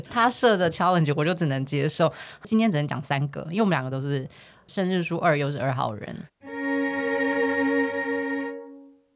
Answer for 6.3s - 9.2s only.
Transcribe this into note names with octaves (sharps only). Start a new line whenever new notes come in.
C#4 A#4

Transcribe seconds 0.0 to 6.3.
他设的 challenge 我就只能接受。今天只能讲三个，因为我们两个都是生日数二，又是二号人。